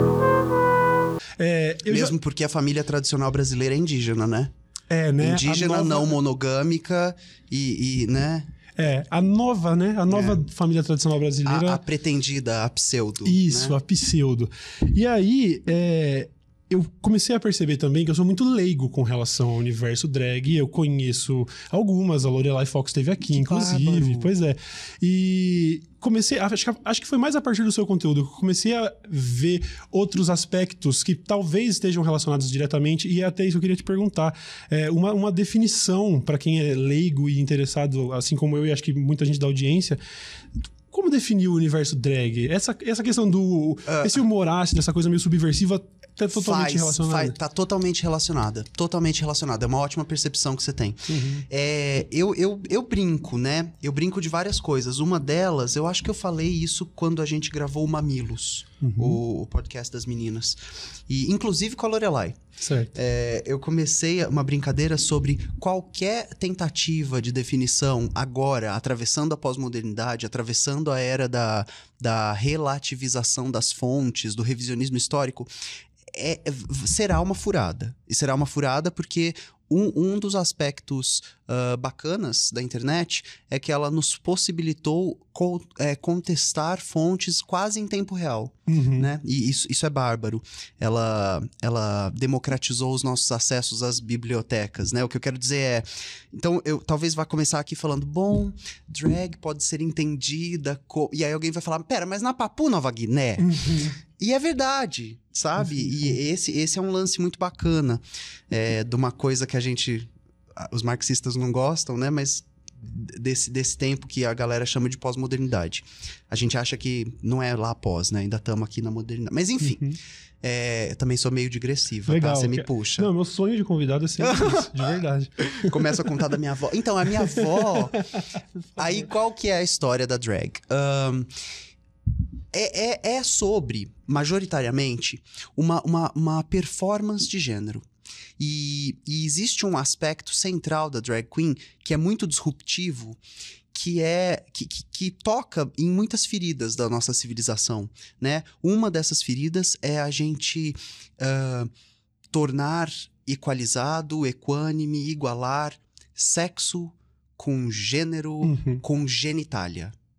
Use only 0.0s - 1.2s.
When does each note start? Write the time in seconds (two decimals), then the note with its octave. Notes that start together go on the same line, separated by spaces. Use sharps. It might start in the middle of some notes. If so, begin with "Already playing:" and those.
Already playing: E2 B2 G#3
0.20 C5
0.49 B4